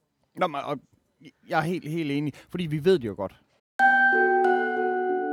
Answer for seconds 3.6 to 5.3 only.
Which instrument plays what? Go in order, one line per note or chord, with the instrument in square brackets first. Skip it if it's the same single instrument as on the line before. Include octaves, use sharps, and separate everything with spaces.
[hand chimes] B3 G5 G6
F#4 A4
B3 F#5 F#6
F#4 A4
D4